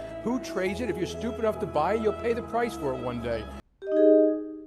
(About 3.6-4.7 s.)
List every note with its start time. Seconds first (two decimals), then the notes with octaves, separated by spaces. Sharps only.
3.82 G4
3.87 D#5
3.92 D#4
3.97 G#4